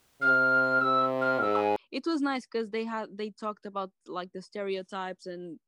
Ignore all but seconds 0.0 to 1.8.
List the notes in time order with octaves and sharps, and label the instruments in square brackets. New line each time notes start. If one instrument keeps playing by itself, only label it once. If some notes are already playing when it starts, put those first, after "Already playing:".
[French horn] C3 [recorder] F6
[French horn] C3 [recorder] E6
[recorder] F6
[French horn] G#2 [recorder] E6
[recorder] G#5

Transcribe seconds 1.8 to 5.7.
it was nice because they had they talked about like the stereotypes and